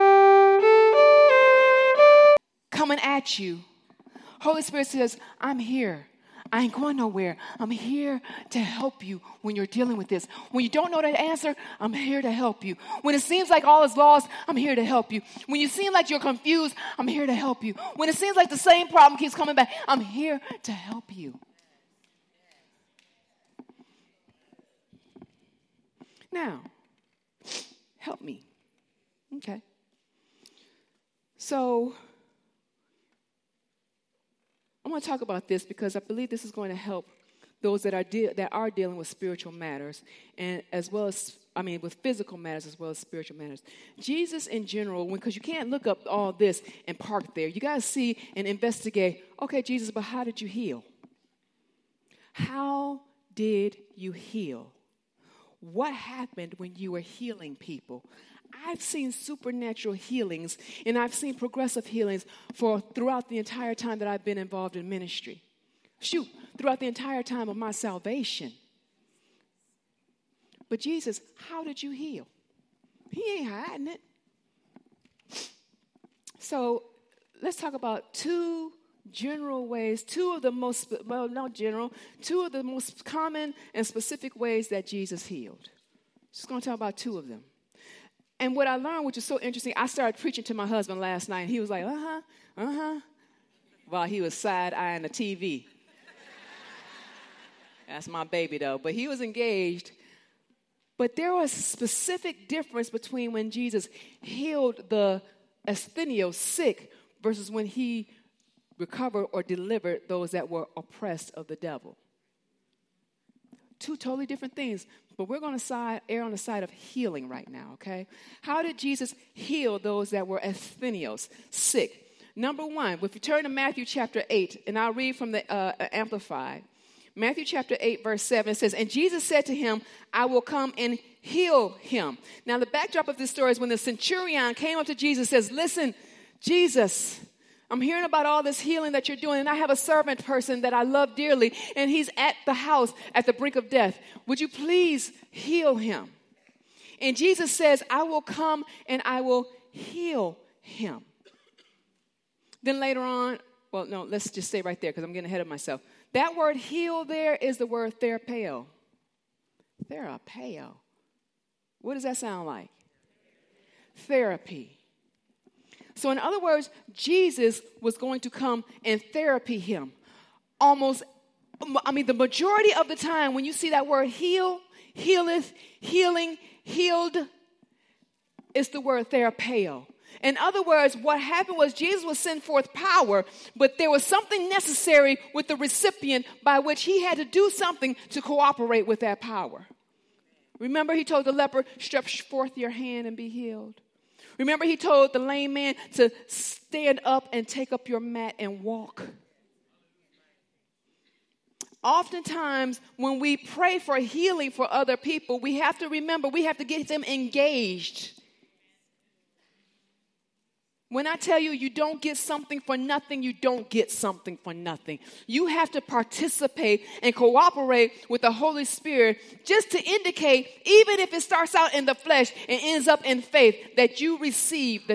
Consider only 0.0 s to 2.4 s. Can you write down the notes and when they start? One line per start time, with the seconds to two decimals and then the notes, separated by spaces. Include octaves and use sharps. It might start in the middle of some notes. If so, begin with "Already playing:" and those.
Already playing: G4
0.61 A4
0.95 D5
1.29 C5
1.97 D5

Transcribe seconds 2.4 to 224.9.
coming at you, Holy Spirit says, I'm here. I ain't going nowhere. I'm here to help you when you're dealing with this. When you don't know the answer, I'm here to help you. When it seems like all is lost, I'm here to help you. When you seem like you're confused, I'm here to help you. When it seems like the same problem keeps coming back, I'm here to help you. Now, help me. Okay. So, I want to talk about this because I believe this is going to help those that are de- that are dealing with spiritual matters and as well as I mean with physical matters as well as spiritual matters. Jesus in general, because you can't look up all this and park there. You got to see and investigate. Okay, Jesus, but how did you heal? How did you heal? What happened when you were healing people? I've seen supernatural healings and I've seen progressive healings for throughout the entire time that I've been involved in ministry. Shoot, throughout the entire time of my salvation. But Jesus, how did you heal? He ain't hiding it. So let's talk about two general ways, two of the most, well, not general, two of the most common and specific ways that Jesus healed. Just going to talk about two of them. And what I learned, which is so interesting, I started preaching to my husband last night, and he was like, uh huh, uh huh, while he was side eyeing the TV. That's my baby, though. But he was engaged. But there was a specific difference between when Jesus healed the asthenios, sick, versus when he recovered or delivered those that were oppressed of the devil. Two totally different things, but we're going to side, err on the side of healing right now, okay? How did Jesus heal those that were asthenios, sick? Number one, if you turn to Matthew chapter 8, and I'll read from the uh, Amplified. Matthew chapter 8, verse 7 says, And Jesus said to him, I will come and heal him. Now, the backdrop of this story is when the centurion came up to Jesus says, Listen, Jesus, I'm hearing about all this healing that you're doing, and I have a servant person that I love dearly, and he's at the house at the brink of death. Would you please heal him? And Jesus says, I will come and I will heal him. Then later on, well, no, let's just stay right there because I'm getting ahead of myself. That word heal there is the word therapeo. Therapeo. What does that sound like? Therapy. So, in other words, Jesus was going to come and therapy him. Almost, I mean, the majority of the time when you see that word heal, healeth, healing, healed, it's the word therapeo. In other words, what happened was Jesus was sent forth power, but there was something necessary with the recipient by which he had to do something to cooperate with that power. Remember, he told the leper, stretch forth your hand and be healed. Remember, he told the lame man to stand up and take up your mat and walk. Oftentimes, when we pray for healing for other people, we have to remember we have to get them engaged. When I tell you you don't get something for nothing, you don't get something for nothing. You have to participate and cooperate with the Holy Spirit just to indicate, even if it starts out in the flesh and ends up in faith, that you receive the